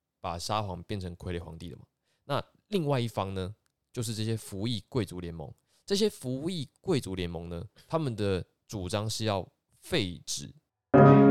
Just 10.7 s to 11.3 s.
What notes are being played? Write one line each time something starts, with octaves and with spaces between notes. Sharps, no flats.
C#3 G#3